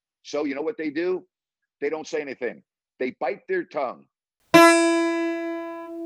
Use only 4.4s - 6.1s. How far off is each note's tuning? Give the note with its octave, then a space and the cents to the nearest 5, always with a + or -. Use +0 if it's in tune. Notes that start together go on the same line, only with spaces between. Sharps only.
E4 +25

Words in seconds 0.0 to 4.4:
So, you know what they do? They don't say anything, they bite their tongue.